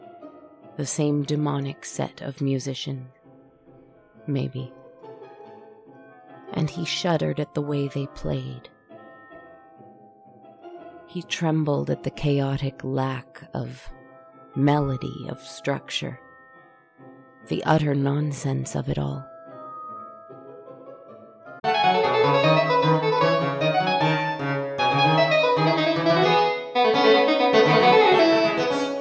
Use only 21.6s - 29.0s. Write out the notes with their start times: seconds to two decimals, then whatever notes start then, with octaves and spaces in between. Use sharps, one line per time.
21.64 A3 F#5
21.74 G#5
21.84 F#3 F#5
21.94 A4
22.03 B2 G#4
22.14 A4
22.24 C#3 B4
22.34 C#5
22.43 D#3 D#5
22.56 E5
22.69 B4
22.82 D#3 B4
23.02 A4
23.12 B4
23.21 E3 C#5
23.41 C#3
23.61 D#3 D#5
23.74 F#5
23.80 F#3
23.87 G#5
24.01 D#3 A5
24.39 C#3
24.78 B2 G#5
24.91 C#3
24.98 G#5
25.04 D#3
25.17 E5
25.31 D#5
25.43 B4
25.56 D#3 G#4
25.67 E4
25.77 D#4
25.86 E4
25.96 E3
26.06 E4
26.10 E3
26.16 F#4
26.22 B3 G#4
26.75 B3
26.84 A3
26.94 B3 C#4
27.04 A3
27.14 B3
27.27 D#4
27.40 B3
27.53 A3 B3
27.66 D#3 B3
27.72 A3
27.80 F#3
27.82 B3
27.92 A4
28.01 G#4
28.06 F#4
28.12 A3
28.19 E4
28.32 A3
28.45 G#3
28.57 B3
28.70 C#4